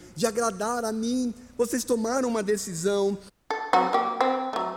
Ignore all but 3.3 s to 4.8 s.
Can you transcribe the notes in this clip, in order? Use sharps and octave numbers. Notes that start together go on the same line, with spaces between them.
A4
F#3 C4 F#4
A#3 G4
C4
F#3 A3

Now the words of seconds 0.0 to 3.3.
de agradar a mim. Vocês tomaram uma decisão